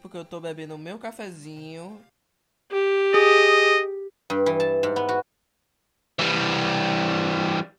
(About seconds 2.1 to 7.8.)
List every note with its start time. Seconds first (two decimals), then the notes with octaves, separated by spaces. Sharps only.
2.71 G4
3.14 G#4 D#5
4.30 G2
4.46 E3
4.60 A5
4.83 G#2
4.96 B3
5.09 F#4
6.19 E3 G3